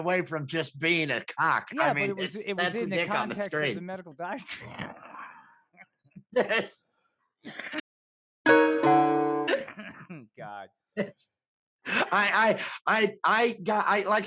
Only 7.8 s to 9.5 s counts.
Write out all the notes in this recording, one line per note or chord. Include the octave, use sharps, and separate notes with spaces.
D#4 A#4 C#5 F#6 G#6
D3 E4 A4 F#5